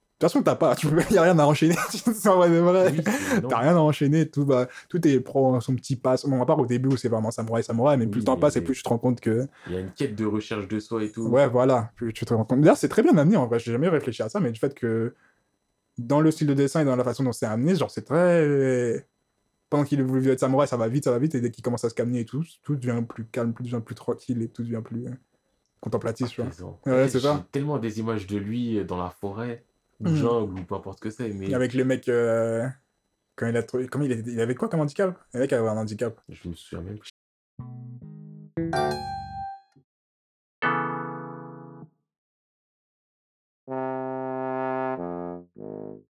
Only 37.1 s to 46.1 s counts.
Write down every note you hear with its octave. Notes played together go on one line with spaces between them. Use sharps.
B2 A3
D#3 G#3
C#2 F#2 A2 E3
D2 G5 D6
G#5
C#3 E3 B3 A4
C3
F2
G#1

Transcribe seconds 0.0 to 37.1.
De toute façon, t'as pas, tu peux... y a rien à enchaîner, c'est en vrai vrai. Oui. T'as rien à enchaîner, tout va, tout est prend son petit passe. Bon, à part au début où c'est vraiment samouraï, samouraï, mais plus le temps passe et plus tu te rends compte que, Il y a une quête de recherche de soi et tout. ouais, voilà, plus tu te rends compte. D'ailleurs, c'est très bien amené, en vrai, j'ai jamais réfléchi à ça, mais du fait que, dans le style de dessin et dans la façon dont c'est amené, genre, c'est très, pendant qu'il veut être samouraï, ça va vite, ça va vite, et dès qu'il commence à se calmer et tout, tout devient plus calme, tout devient plus tranquille et tout devient plus euh, contemplatif. Apaisant. Ouais, c'est j'ai ça. tellement des images de lui dans la forêt, ou jungle, ou peu importe ce que c'est, mais Avec le mec, euh, quand il a trouvé, comment il, était- il avait quoi comme handicap? Le mec avait un handicap. je me souviens même Je plus.